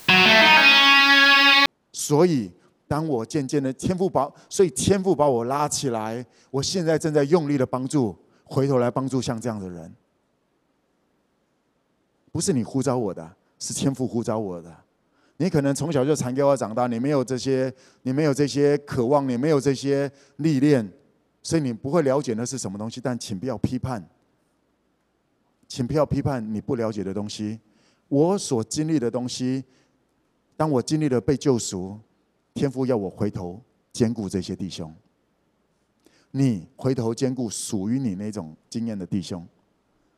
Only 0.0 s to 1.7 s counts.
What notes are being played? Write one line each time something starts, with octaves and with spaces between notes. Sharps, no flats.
F#3
A3
D#4
C#4